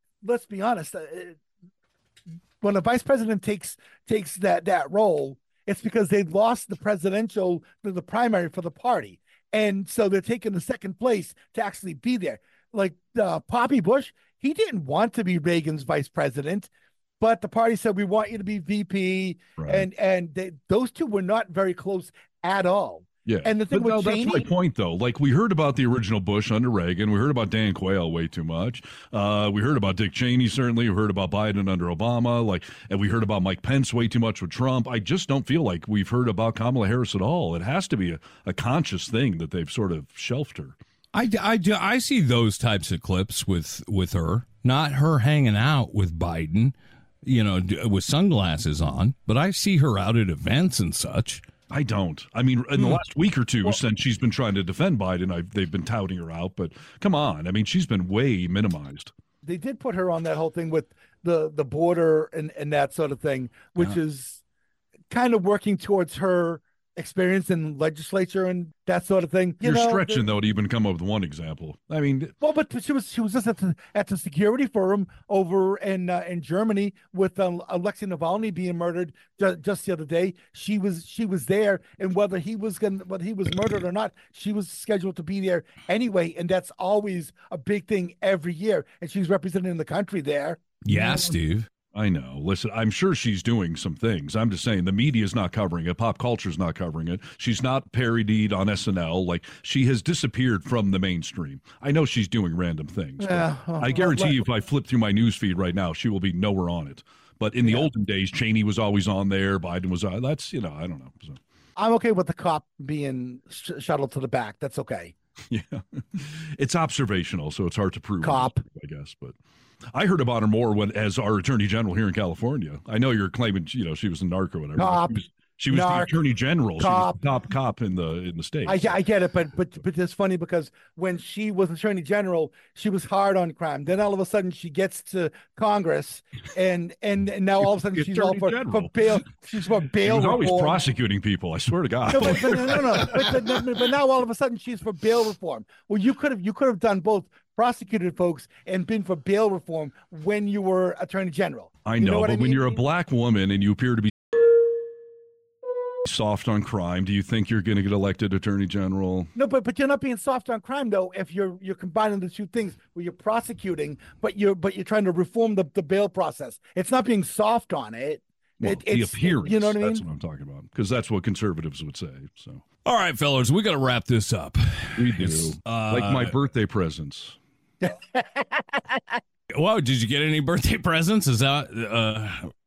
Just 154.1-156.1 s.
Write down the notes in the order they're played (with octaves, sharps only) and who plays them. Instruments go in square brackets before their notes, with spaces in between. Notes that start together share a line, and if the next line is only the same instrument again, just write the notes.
[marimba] A#4
[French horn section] B4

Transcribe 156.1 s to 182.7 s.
soft on crime, do you think you're going to get elected attorney general? No, but but you're not being soft on crime though. If you're you're combining the two things where you're prosecuting, but you're but you're trying to reform the, the bail process. It's not being soft on it. Well, It- the it's- appearance. You know what I mean? That's what I'm talking about. Because that's what conservatives would say. So All right, fellas, we got to wrap this up. we do. uh, like my birthday presents. Whoa, did you get any birthday presents? Is that uh,